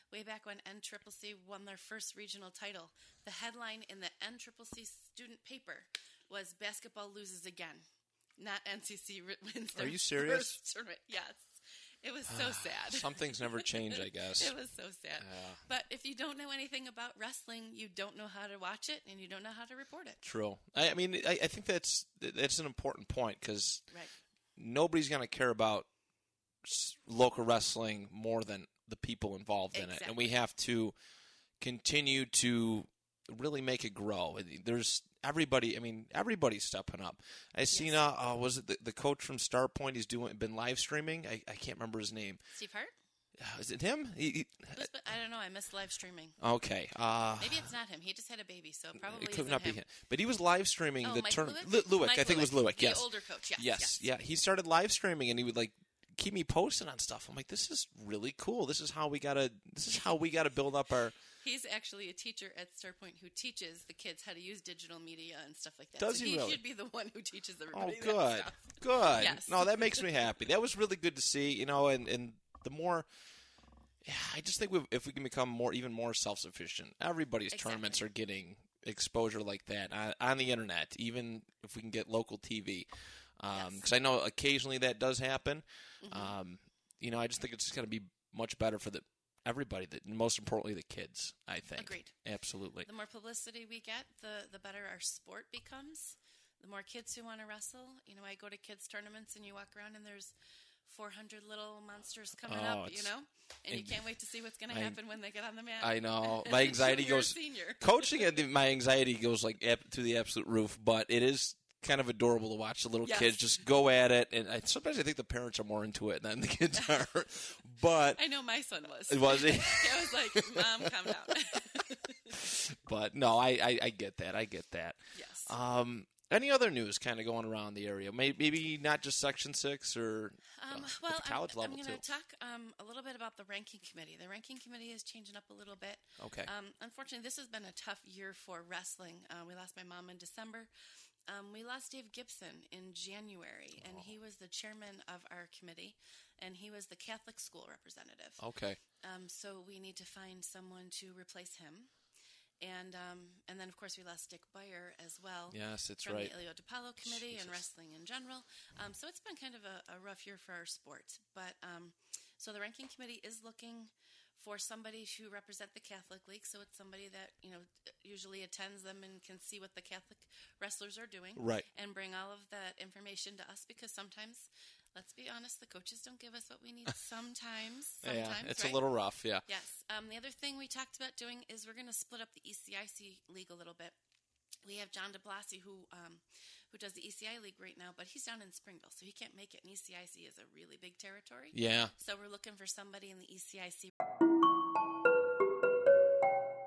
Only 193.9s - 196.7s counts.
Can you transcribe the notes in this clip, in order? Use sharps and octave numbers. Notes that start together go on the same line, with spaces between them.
F#5
E4
C#6
A5
B4
G4
B4
C#5
G5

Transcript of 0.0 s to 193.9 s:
way back when NCCC won their first regional title. The headline in the NCCC student paper was "Basketball loses again." Not NCC wins. Are you serious? First tournament. Yes, it was so ah, sad. some things never change i guess It was so sad. But if you don't know anything about wrestling, you don't know how to watch it, and you don't know how to report it. true i, I mean I, I think that's that's an important point because Right. nobody's going to care about local wrestling more than the people involved in it, and we have to continue to really make it grow. There's everybody. I mean, everybody's stepping up. I seen uh, uh was it the, the coach from Starpoint? He's doing been live streaming. I, I can't remember his name. Steve Hart? Uh, Is it him? He, he- I don't know. I missed live streaming. okay. Uh, Maybe it's not him. He just had a baby, so probably it could isn't not be him. him. But he was live streaming Oh, the turn. Lewick? Lewick, I think it was Lewick. the Yes, older coach. Yes, yes, yes. yeah. He started live streaming, and he would like keep me posted on stuff. I'm like, this is really cool. This is how we gotta. This is how we gotta build up our. He's actually a teacher at Starpoint who teaches the kids how to use digital media and stuff like that. Does so he he really? should be the one who teaches Oh, everybody. that good, good. Yes. No, that makes me happy. That was really good to see. You know, and and the more. Yeah, I just think we if we can become more, even more self sufficient. Everybody's Exactly. tournaments are getting exposure like that on, on the internet. Even if we can get local TV, because Yes. I know occasionally that does happen. Mm-hmm. Um, you know, I just think it's just going to be much better for the everybody. That most importantly, the kids. I think. Agreed. Absolutely. The more publicity we get, the the better our sport becomes. The more kids who want to wrestle. You know, I go to kids tournaments and you walk around and there's 400 little monsters coming Oh, up. You know, and you can't wait to see what's going to happen when they get on the mat. I know my anxiety goes senior. coaching. At the, my anxiety goes like to the absolute roof, but it is kind of adorable to watch the little Yes. kids just go at it. And I, sometimes I think the parents are more into it than the kids are. But I know my son was. was he? I was like, Mom, calm down. But no, I, I I get that. I get that. yes. Um, any other news kind of going around the area? Maybe, maybe not just Section Six or Um, uh, well, the college I'm, level I'm going to talk um, a little bit about the ranking committee. The ranking committee is changing up a little bit. Okay. Um, unfortunately, this has been a tough year for wrestling. Uh, we lost my mom in December. Um, we lost Dave Gibson in January, and he was the chairman of our committee, and he was the Catholic school representative. okay. Um, so we need to find someone to replace him. And um, and then of course we lost Dick Beyer as well. Yes, that's from right. the Ilio DiPaolo committee Jesus. and wrestling in general. Um, so it's been kind of a, a rough year for our sport. But um, so the ranking committee is looking for somebody to represent the Catholic League. So it's somebody that you know usually attends them and can see what the Catholic wrestlers are doing, Right. And bring all of that information to us because sometimes, let's be honest, the coaches don't give us what we need. Sometimes, sometimes yeah, it's right? a little rough. Yeah. Yes. Um, the other thing we talked about doing is we're going to split up the ECIC league a little bit. We have John DeBlasi who um, who does the ECI league right now, but he's down in Springville, so he can't make it. And ECIC is a really big territory. Yeah. So we're looking for somebody in the ECIC.